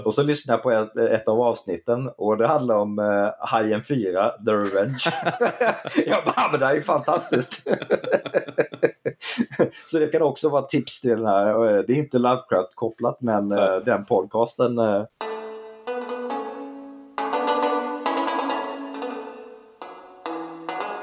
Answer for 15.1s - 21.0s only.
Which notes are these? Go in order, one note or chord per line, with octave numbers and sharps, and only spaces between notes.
A3
B3
A3
B3
A3 C#4
A3 C#4
B3 D4
B3 D4
B3 D4
C#4 E4
C#4 E4
C#4 E4
C#4 E4
A3 C#4
A3
B3
A3
F#3
E3
F#3
G#3